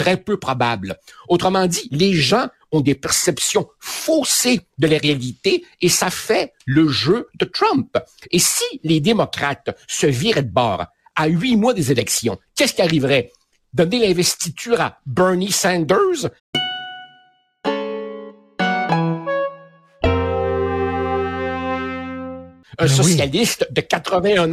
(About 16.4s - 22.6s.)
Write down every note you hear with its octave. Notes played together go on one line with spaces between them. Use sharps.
F#5
G#3 C#4 A4
F#3 G3 A#3 F#5
E3 E4 G#5
C#5
F2 C4 G4 A#4 E5